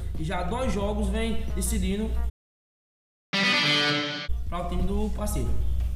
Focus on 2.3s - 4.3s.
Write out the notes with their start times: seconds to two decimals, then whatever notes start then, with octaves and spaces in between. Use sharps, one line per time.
3.34 G3
3.44 B3
3.53 D4
3.63 D3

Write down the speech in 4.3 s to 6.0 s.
para o time do Parceira.